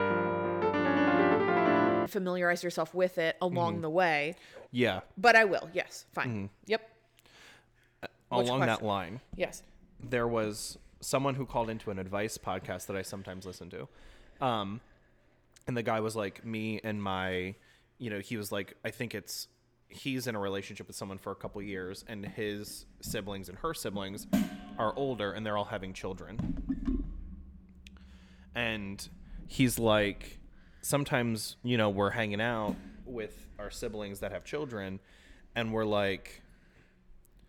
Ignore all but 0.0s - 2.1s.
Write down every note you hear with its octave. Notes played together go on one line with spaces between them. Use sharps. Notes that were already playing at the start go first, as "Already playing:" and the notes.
Already playing: G2 A#4
F3
G2
F3
G2 A4
D4
F3
C#4
G2 D4
F4
F3
G4
A2 A4
G4
F3 F4
E4
A2 D4
D4
F3
D4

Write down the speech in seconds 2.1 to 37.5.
Familiarize yourself with it along Mhm. the way. yeah, But I will. Yes. Fine. Mhm. Yep. Your along that line, Yes. there was someone who called into an advice podcast that I sometimes listen to. Um, and the guy was like, me and my, you know, he was like, I think it's, he's in a relationship with someone for a couple years, and his siblings and her siblings are older, and they're all having children. And he's like, sometimes, you know, we're hanging out with our siblings that have children, and we're like,